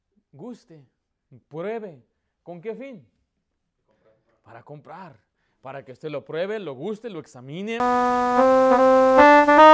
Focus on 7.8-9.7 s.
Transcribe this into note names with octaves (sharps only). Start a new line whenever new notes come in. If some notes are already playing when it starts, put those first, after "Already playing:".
Already playing: B3
C4
B3
C4
D4
D4
D#4